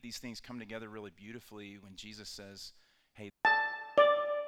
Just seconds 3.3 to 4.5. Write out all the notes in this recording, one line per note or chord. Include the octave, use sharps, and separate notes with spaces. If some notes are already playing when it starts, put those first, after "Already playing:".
A5
D5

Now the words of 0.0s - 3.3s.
these things come together really beautifully when Jesus says, Hey,